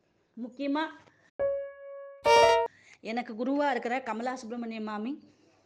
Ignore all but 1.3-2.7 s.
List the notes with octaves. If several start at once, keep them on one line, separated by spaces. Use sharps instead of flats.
C#5
A#4 D5
D5
E5